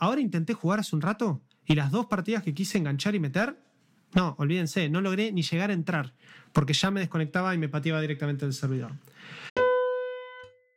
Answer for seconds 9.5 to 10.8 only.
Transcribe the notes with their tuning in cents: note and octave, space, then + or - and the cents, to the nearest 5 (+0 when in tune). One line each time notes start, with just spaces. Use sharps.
B4 +25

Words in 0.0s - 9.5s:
Ahora intenté jugar hace un rato y las dos partidas que quise enganchar y meter, no, olvídense, no logré ni llegar a entrar, porque ya me desconectaba y me pateaba directamente del servidor.